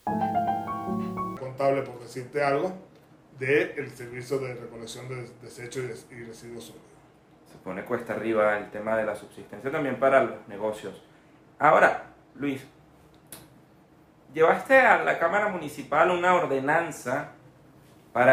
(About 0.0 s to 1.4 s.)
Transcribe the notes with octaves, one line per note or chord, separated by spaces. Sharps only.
G#2 F3 A3 G#5
G5
F5
G5
C#6
A1 A2 F#3
C#6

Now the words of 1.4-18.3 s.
contable, por decirte algo, del el servicio de recolección de desechos y residuos sólidos. Se pone cuesta arriba el tema de la subsistencia también para los negocios. Ahora, Luis, llevaste a la Cámara Municipal una ordenanza para